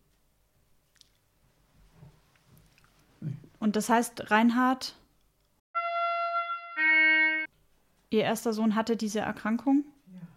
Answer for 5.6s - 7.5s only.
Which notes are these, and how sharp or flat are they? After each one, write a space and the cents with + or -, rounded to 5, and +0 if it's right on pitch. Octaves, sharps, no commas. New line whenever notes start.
F5 -35
D#4 +15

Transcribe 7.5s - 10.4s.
Ihr erster Sohn hatte diese Erkrankung?